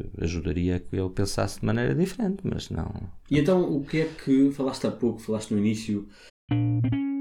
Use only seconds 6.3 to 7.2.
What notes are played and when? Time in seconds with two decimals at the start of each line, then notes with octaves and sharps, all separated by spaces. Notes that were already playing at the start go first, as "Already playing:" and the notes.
6.51 A#2 D4
6.84 C4
6.92 C#4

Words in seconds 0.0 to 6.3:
ajudaria a que ele pensasse de maneira diferente, mas não. E então, o que é que falaste há pouco, falaste no início